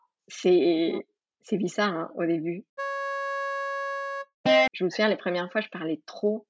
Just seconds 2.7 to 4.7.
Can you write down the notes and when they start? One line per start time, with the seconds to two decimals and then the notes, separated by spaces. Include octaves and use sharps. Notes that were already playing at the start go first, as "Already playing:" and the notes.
2.78 C#5
4.46 C4 D#5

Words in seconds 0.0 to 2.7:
c'est c'est bizarre hein, au début.